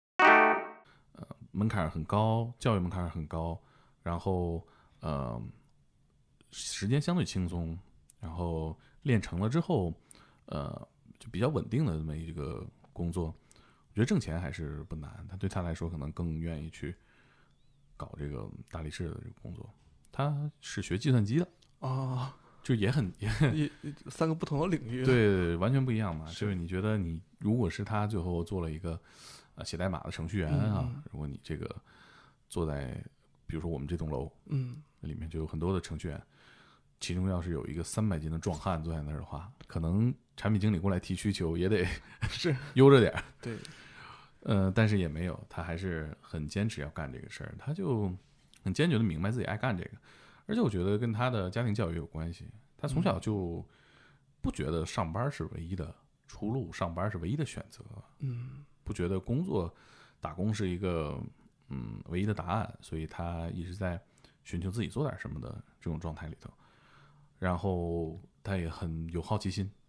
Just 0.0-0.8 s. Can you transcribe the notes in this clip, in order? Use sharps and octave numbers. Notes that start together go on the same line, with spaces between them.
A3 D#4 F#4 G4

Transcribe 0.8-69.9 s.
呃，门槛很高，教育门槛很高，然后，呃，时间相对轻松，然后练成了之后，呃，就比较稳定的这么一个工作，我觉得挣钱还是不难。他对他来说，可能更愿意去搞这个大力士的这个工作。他是学计算机的，啊，就也很 也三个不同的领域，，对，完全不一样嘛。就是你觉得你如果是他最后做了一个呃写代码的程序员啊，嗯。如果你这个坐在比如说我们这栋楼嗯，里面就有很多的程序员，其中要是有一个三百斤的壮汉坐在那儿的话，可能产品经理过来提需求也得是。悠着点儿。对，呃，但是也没有，他还是很坚持要干这个事儿，他就很坚决的明白自己爱干这个，而且我觉得跟他的家庭教育有关系，他从小就不觉得上班是唯一的出路，上班是唯一的选择，嗯不觉得工作打工是一个嗯唯一的答案，所以他一直在寻求自己做点什么的这种状态里头，然后他也很有好奇心，